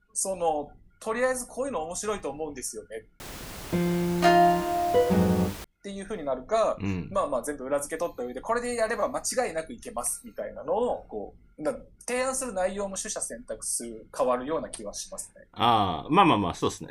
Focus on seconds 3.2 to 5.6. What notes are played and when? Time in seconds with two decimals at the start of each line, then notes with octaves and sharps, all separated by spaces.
3.73 F3
4.22 D#4 F4 F5
4.94 B4
5.10 F2 G#2 F#3